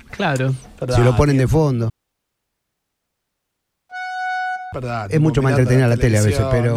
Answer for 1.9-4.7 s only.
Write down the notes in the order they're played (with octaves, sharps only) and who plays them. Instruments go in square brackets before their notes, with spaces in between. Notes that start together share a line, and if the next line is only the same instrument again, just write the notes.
[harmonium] F#5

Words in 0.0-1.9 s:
Claro. si lo ponen de fondo.